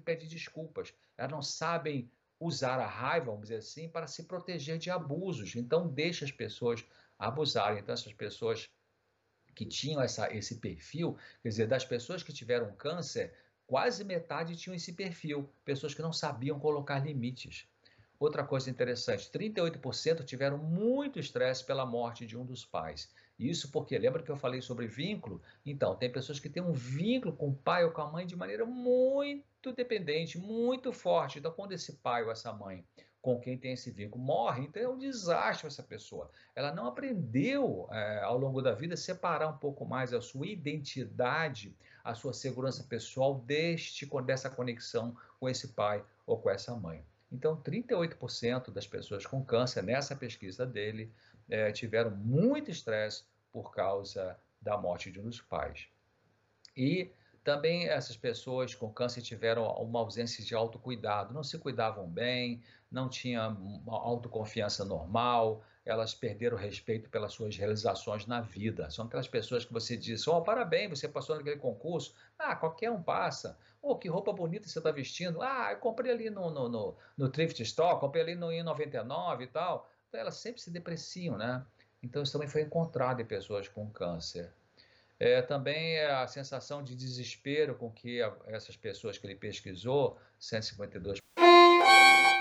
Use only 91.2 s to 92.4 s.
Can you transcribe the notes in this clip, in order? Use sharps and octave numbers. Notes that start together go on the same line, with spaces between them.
F4
G5 C#6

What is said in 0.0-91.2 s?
pedem desculpas. Elas não sabem usar a raiva, vamos dizer assim, para se proteger de abusos. Então, deixa as pessoas abusarem. Então, essas pessoas que tinham essa, esse perfil, quer dizer, das pessoas que tiveram câncer, quase metade tinham esse perfil, pessoas que não sabiam colocar limites. Outra coisa interessante, 38% tiveram muito estresse pela morte de um dos pais. Isso porque, lembra que eu falei sobre vínculo? Então, tem pessoas que têm um vínculo com o pai ou com a mãe de maneira muito dependente, muito forte. Então, quando esse pai ou essa mãe com quem tem esse vínculo morre, então é um desastre essa pessoa. Ela não aprendeu é, ao longo da vida separar um pouco mais a sua identidade, a sua segurança pessoal deste, dessa conexão com esse pai ou com essa mãe. Então, 38% das pessoas com câncer, nessa pesquisa dele, é, tiveram muito estresse por causa da morte de um dos pais. E também essas pessoas com câncer tiveram uma ausência de autocuidado, não se cuidavam bem, não tinham autoconfiança normal, elas perderam respeito pelas suas realizações na vida. São aquelas pessoas que você diz, oh, parabéns, você passou naquele concurso. Ah, qualquer um passa. Oh, que roupa bonita você está vestindo. Ah, eu comprei ali no, no, no, no Thrift Store, comprei ali no I99 e tal. Então, elas sempre se depreciam, né? Então, isso também foi encontrado em pessoas com câncer. É, também é a sensação de desespero com que essas pessoas que ele pesquisou, 152